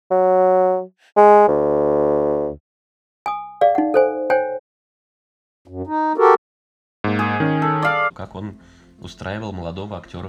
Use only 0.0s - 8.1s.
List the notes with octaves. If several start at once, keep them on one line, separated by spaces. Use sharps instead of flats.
F#3
G#3
D2
G#5 D#6
G#4 D5 F5
D#4 F#5
A4 C5 G#5
C5 C#5 G5 G#5
F#2
D#4
F#4 G4 A4 A#4
G#2 A#3
G#4
D#3 C#4
A4
D5 F5